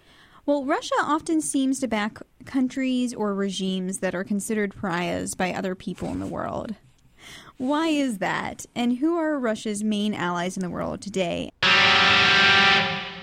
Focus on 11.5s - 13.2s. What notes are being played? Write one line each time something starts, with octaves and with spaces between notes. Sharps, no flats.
F#3 G3